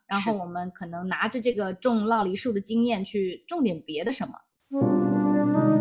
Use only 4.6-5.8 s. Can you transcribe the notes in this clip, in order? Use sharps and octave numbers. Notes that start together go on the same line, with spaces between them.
C#4
B2 G3 C4 D4 F4 A#4
C3 D#3 G#3 D#4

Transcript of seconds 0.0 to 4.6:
然后我们可能拿着这个种酪梨树的经验去种点别的什么，